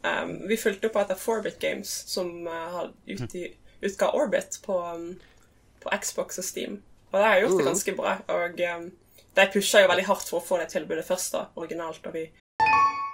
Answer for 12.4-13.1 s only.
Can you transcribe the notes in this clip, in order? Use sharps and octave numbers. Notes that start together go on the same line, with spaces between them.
A5
D#7
C#6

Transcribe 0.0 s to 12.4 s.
Um, vi fulgte opp etter Forbit Games, som uh, utgi, utga Orbit på, um, på Xbox og Steam. Og det har gjort det ganske bra. Og um, de pusha jo veldig hardt for å få det tilbudet først, da, originalt, og vi